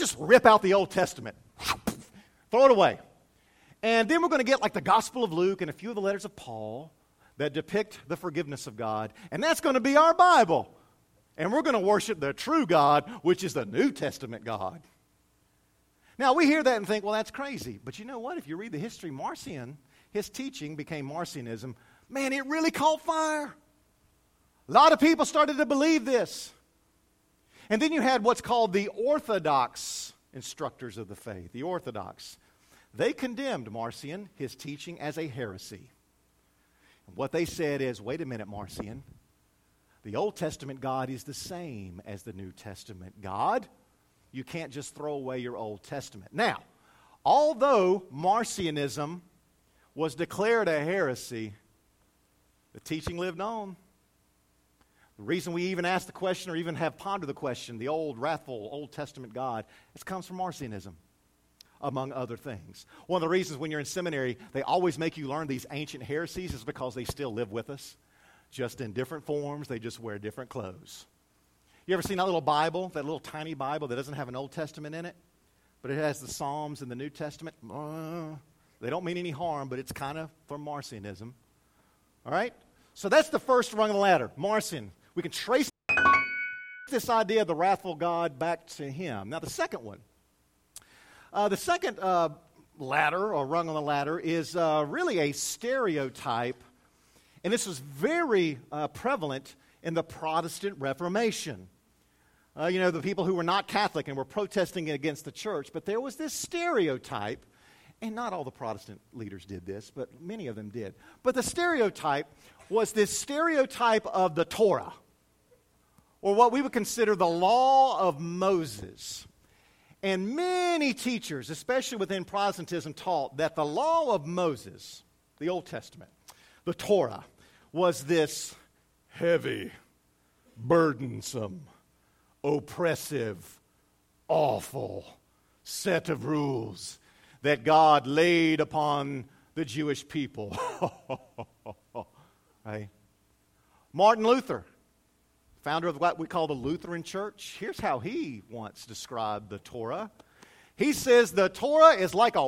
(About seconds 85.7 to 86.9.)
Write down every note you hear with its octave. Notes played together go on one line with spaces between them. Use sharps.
D#7
F#6
C#6
C#7